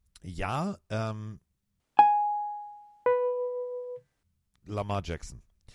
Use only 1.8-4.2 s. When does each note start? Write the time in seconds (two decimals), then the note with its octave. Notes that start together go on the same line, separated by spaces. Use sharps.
1.99 G#5
3.06 B4